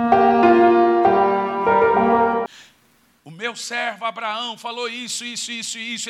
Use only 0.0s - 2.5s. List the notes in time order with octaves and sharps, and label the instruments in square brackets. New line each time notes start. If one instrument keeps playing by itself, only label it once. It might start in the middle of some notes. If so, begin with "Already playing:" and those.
Already playing: [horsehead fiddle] A#3
[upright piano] G4
F4
[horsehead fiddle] G3 [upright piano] G4
[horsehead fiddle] G3 [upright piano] A#4
[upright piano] A#4
[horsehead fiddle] A#3 [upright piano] G4
[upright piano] A#4